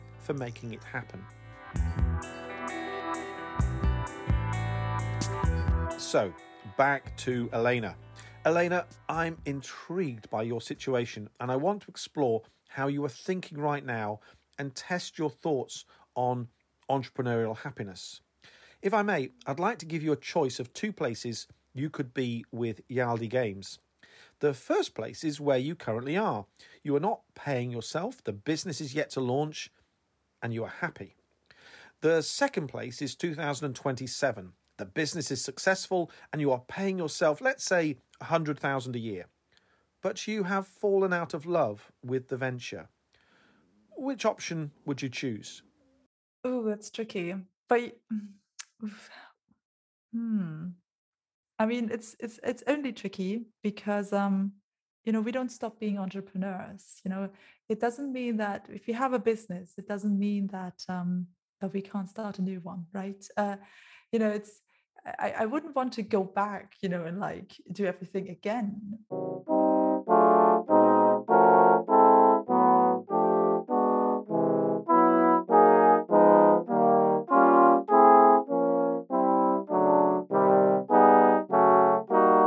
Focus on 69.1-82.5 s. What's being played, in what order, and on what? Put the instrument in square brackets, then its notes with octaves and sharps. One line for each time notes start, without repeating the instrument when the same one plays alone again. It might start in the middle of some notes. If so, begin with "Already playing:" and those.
Already playing: [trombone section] C3 D#3 F#3
G3 C4 D#4
F#3 A3 D4 F4 G#4
B2 G#3 C4 D#4
F3 A3 C#4 F#4 A#4
G#3 C4 E4 A4
A2 F#3 B3
F3 A3 D4 G4
G#3 B3 D4 F#4
C3 E3 G#3
F#3 B3 E4
F#3 A#3 D#4 G#4
F3 G#3 B3 D#4
D#3 G3 A#3
G3 A#3 C#4 F4
A3 C4 E4 G#4
F3 A#3 C#4
G3 C4 E4
C#3 F#3 A3 D4
C3 D#3 G3
G3 B3 D#4 G#4
C#3 F#3 A3 C#4 F#4
G3 A#3 D#4 F#4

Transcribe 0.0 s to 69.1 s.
for making it happen. So, back to Elena. Elena, I'm intrigued by your situation and I want to explore how you are thinking right now and test your thoughts on entrepreneurial happiness. If I may, I'd like to give you a choice of two places you could be with Yaldi Games. The first place is where you currently are. You are not paying yourself, the business is yet to launch, and you are happy. The second place is 2027. The business is successful and you are paying yourself, let's say, 100,000 a year. But you have fallen out of love with the venture. Which option would you choose? Oh, that's tricky. But hmm. I mean, it's it's it's only tricky because um, you know, we don't stop being entrepreneurs. You know, it doesn't mean that if you have a business, it doesn't mean that um that we can't start a new one, right? Uh, you know, it's I, I wouldn't want to go back, you know, and like do everything again.